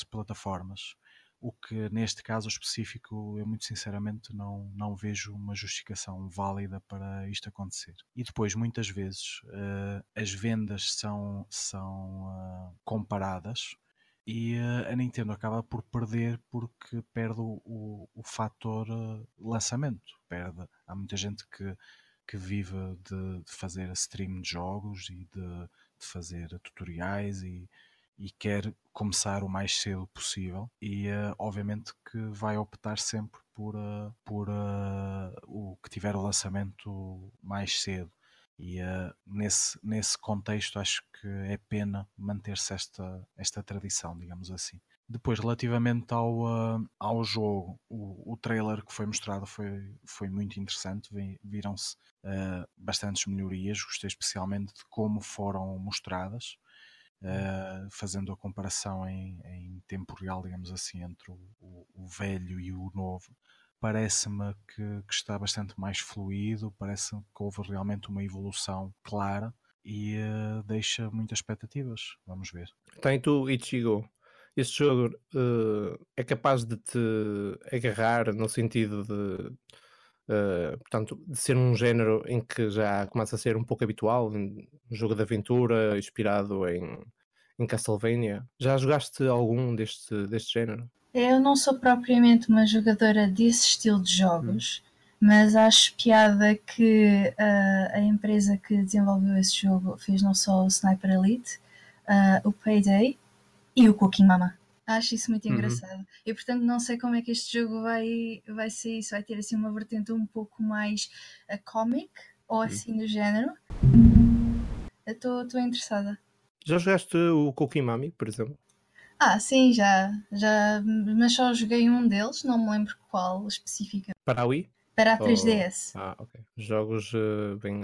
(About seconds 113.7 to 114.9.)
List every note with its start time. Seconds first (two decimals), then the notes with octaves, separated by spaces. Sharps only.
113.83 C3
113.94 A#3
114.04 G2
114.15 A#3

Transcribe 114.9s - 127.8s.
Estou interessada. Já jogaste o Kokimami, por exemplo? Ah, sim, já, já, mas só joguei um deles, não me lembro qual específica. Para a Wii? Para a Oh. 3DS. Ah, ok. Jogos eh, bem